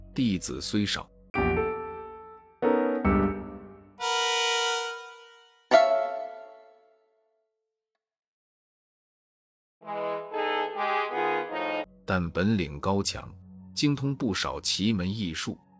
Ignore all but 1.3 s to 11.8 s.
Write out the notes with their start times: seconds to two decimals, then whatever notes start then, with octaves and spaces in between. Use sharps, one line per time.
1.34 A#1 E2 G4 D7
1.57 A4
2.62 B3 C#4 D#4 A4 A#4
3.05 G1 C#2 G2 G4 E6 C#7
4.01 A#4 B4 F#5
5.71 A4 C#5 D5 E5 F5
9.84 E3 G#3
10.32 E2 D#4 G#4 A4
10.75 G#3 G4
11.11 D#3 B3 F4 G#4
11.50 A2 F3 D#4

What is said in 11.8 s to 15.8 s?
但本领高强，精通不少奇门异术，